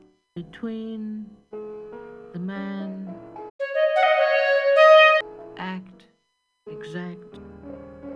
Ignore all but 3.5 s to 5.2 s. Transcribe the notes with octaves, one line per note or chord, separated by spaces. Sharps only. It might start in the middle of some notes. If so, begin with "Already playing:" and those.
C#5
D#5
F#5
D#5
C#5
D#5